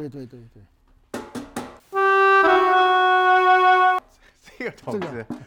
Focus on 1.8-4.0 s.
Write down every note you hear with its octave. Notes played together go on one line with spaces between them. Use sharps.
G4
E4
F#4
F#4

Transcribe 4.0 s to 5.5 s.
这个同志，